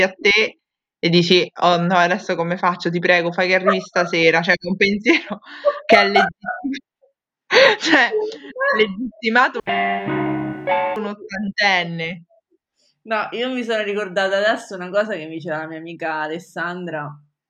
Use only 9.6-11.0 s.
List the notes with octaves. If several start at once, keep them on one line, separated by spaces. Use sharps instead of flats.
G3 G4 F5
C#2 D#4 F#4
C#5 F#5 A5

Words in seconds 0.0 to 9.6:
a te e dici: "Oh no, adesso come faccio? Ti prego fai che arrivi stasera." Cioè un pensiero che è legittim cioè legittimato